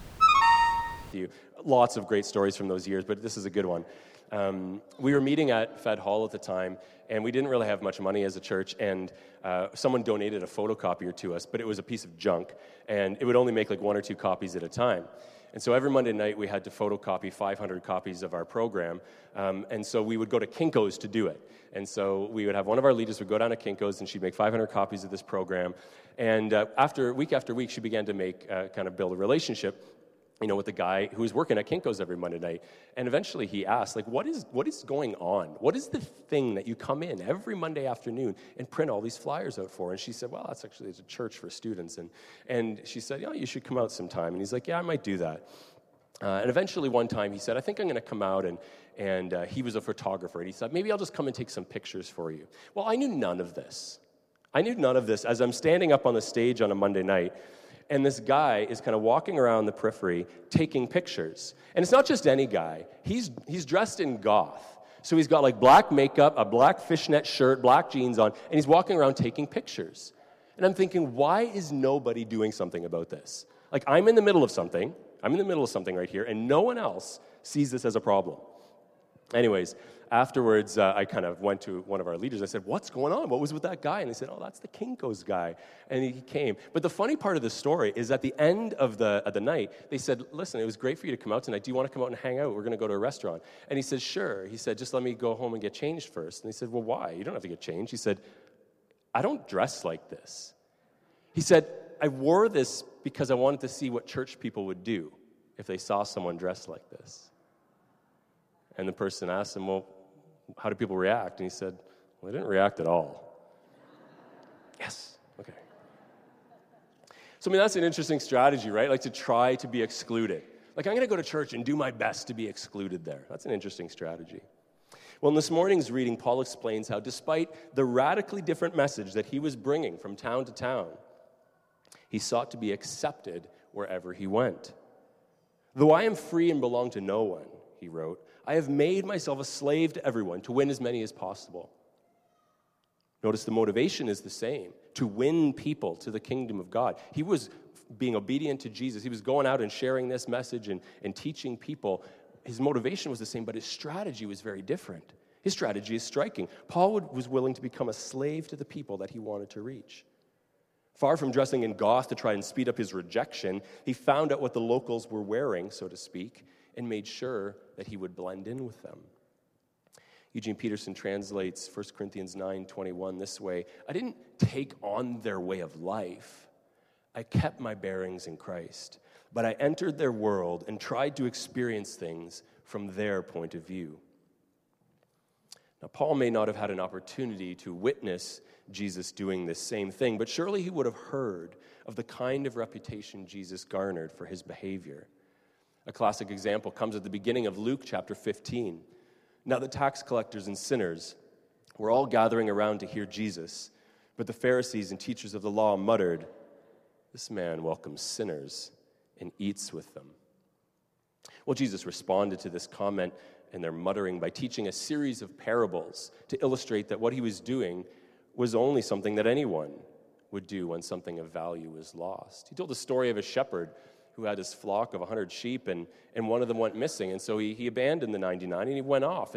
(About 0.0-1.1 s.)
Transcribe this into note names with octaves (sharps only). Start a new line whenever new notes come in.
E6
D#6
C#6
A#5